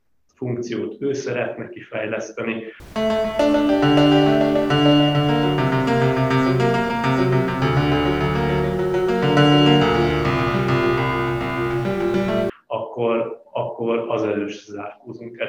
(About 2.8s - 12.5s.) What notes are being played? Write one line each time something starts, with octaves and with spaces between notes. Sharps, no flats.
A3
A3
A3
D4
D4
G4
D3
D4
G4
A3
D4
D4
D3
D4
D4
D3
A#3
F#3
C3
C3
A#3
C3
C3
C3
F#3
A#3
A#3
A#3
C3
F#3
C3
C3
D2
D3
D2
F#3
D2
A#3
F#3
F#3
F#3
F#3
A#3
D3
D3
F#3
A#3
D2
A#2
A#2
C2
A#2
G3
C2
A#2
C2
A#2
A#2
C2
A#2
A#2
G3
A#2
G3
A3